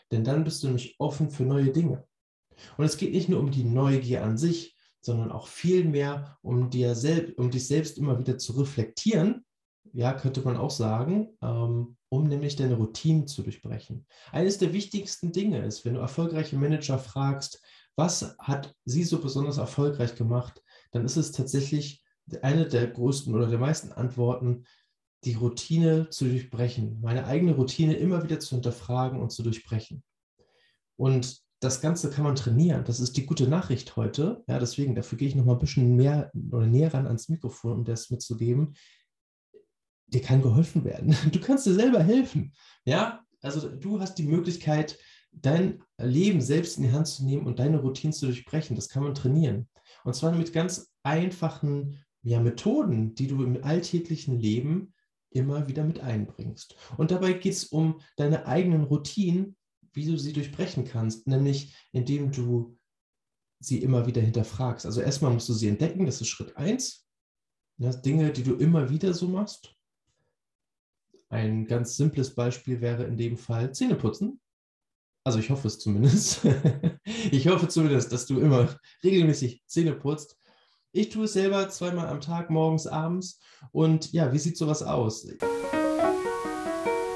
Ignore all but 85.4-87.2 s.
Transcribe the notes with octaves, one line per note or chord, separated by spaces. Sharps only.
C#4 A#4
C#5
D#4
C#5
E4
F#4 G#5
A#4
D#4
E4
A#4